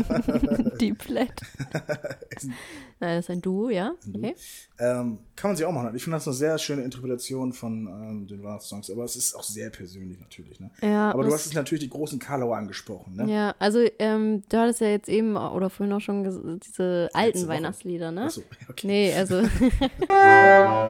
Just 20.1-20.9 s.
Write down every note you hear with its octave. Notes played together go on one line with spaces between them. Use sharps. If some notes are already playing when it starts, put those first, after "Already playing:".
Already playing: G4
A2
G3
A2